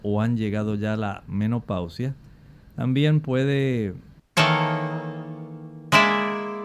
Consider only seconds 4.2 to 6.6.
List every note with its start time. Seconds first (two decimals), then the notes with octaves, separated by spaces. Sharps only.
4.37 D#3 E3 A#3 A4 C#5
5.92 G#3 A#3 E4 D5 E5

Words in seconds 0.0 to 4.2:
o han llegado ya a la menopausia, también puede